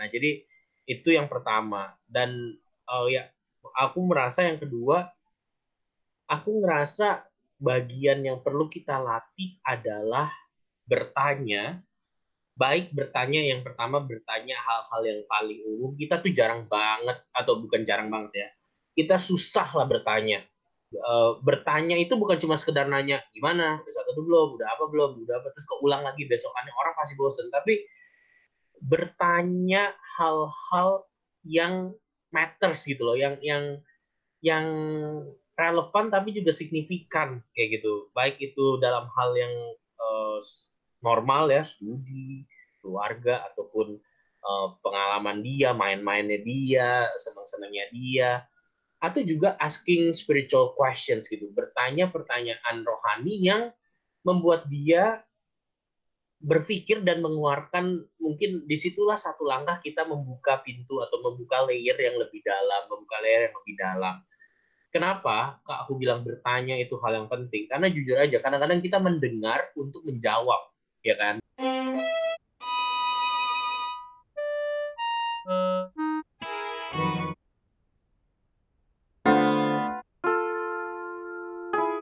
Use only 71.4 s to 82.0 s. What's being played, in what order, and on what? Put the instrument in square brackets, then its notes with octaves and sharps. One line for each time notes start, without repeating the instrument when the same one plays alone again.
[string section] C4
E5
[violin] B5 D#6
[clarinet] D5
A#5
F#3
D#4
[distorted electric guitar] E4 [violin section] G#4 A#4
[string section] F2 D#3 F#3 [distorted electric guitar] F#4 [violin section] B4 C#6
[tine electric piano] D3 C5 [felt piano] A3 D4 [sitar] B3 [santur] F4
[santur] F4 A4
E4 G#4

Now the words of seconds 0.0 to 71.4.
Nah, jadi itu yang pertama. Dan uh, ya aku merasa yang kedua aku ngerasa bagian yang perlu kita latih adalah bertanya baik bertanya yang pertama bertanya hal-hal yang paling umum. Kita tuh jarang banget atau bukan jarang banget ya kita susah lah bertanya. E, bertanya itu bukan cuma sekedar nanya gimana? Udah satu belum? Udah apa belum? Udah apa? Terus keulang lagi besokannya orang pasti bosen. Tapi bertanya hal-hal yang matters gitu loh, yang yang yang relevan tapi juga signifikan kayak gitu. Baik itu dalam hal yang uh, normal ya, studi, keluarga ataupun uh, pengalaman dia, main-mainnya dia, senang-senangnya dia, atau juga asking spiritual questions gitu, bertanya pertanyaan rohani yang membuat dia berpikir dan mengeluarkan mungkin di situlah satu langkah kita membuka pintu atau membuka layer yang lebih dalam, membuka layer yang lebih dalam. Kenapa Kak aku bilang bertanya itu hal yang penting? Karena jujur aja kadang-kadang kita mendengar untuk menjawab, ya kan?